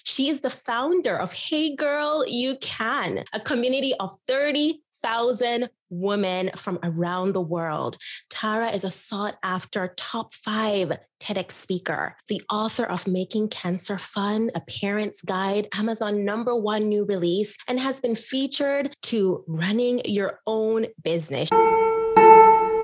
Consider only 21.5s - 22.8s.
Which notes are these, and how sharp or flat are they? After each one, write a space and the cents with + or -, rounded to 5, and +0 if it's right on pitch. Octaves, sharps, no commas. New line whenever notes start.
A4 +30
A4 +10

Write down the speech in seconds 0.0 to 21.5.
She is the founder of Hey Girl, You Can, a community of 30,000 women from around the world. Tara is a sought after top five TEDx speaker, the author of Making Cancer Fun, a parent's guide, Amazon number one new release, and has been featured to running your own business.